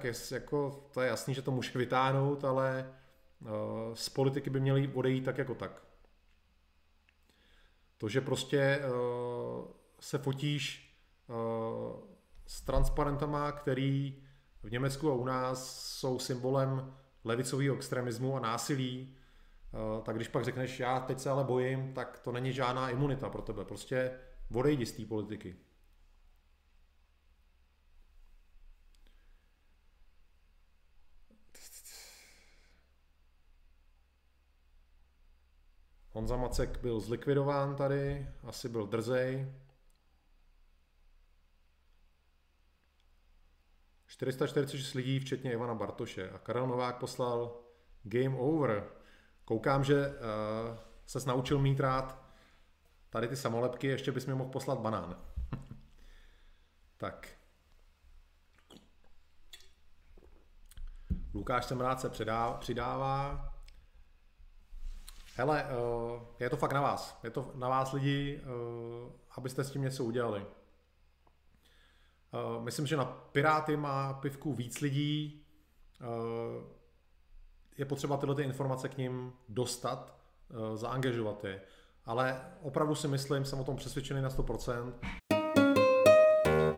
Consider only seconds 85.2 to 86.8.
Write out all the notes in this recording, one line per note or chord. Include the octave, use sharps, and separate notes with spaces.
D#4
C#4
C5
D#5
D#2